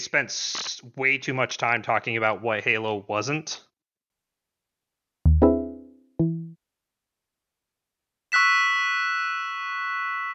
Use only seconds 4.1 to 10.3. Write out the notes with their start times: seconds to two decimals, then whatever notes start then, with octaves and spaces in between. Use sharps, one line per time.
5.26 D#2
5.42 C4 D4 E4 G#4 B4 E5
6.19 E3
8.32 C#6 E6 F#6 B6 E7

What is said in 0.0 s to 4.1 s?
spent way too much time talking about what Halo wasn't.